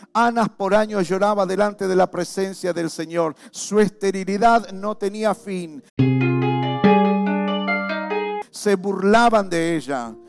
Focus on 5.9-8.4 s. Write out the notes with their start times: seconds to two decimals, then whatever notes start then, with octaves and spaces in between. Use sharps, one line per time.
5.99 C3 G#4
6.21 F4
6.42 G#4
6.63 D5
6.84 G3 G#4
7.05 G#4
7.26 D4
7.48 D5
7.68 F5
7.89 D#4
8.10 G#4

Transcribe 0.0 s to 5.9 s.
Anas por años lloraba delante de la presencia del Señor. Su esterilidad no tenía fin.